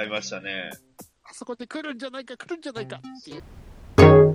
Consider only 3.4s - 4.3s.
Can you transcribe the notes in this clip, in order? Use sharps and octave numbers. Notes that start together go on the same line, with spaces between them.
F#2 D#3 G#4 C#5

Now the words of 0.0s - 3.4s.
ありましたね。あそこで来るんじゃないか、来るんじゃないかっていう。